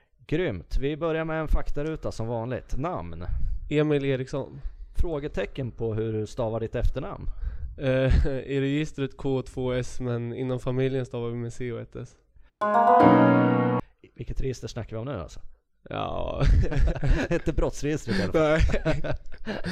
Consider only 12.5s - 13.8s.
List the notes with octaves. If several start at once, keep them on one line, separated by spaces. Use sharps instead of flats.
G#3
A#3
B3
B2 F#3 A#3 C#4 D#4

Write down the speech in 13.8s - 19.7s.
Vilket register snackar vi om nu alltså? Ja... Inte brottsregistret i alla fall. Nej.